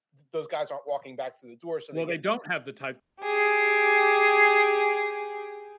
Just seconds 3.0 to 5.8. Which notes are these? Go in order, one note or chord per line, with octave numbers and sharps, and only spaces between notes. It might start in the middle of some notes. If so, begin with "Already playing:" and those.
G4 G#4